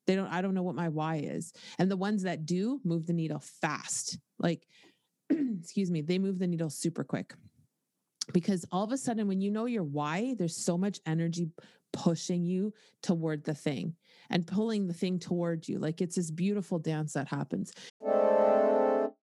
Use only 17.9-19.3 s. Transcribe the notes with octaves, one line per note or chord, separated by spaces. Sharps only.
G#3 A3 C4 D4 A4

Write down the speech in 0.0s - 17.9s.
They don't i don't know what my why is. And the ones that do move the needle fast. Like excuse me they move the needle super quick because all of a sudden when you know your why there's so much energy pushing you toward the thing and pulling the thing toward you like it's this beautiful dance that happens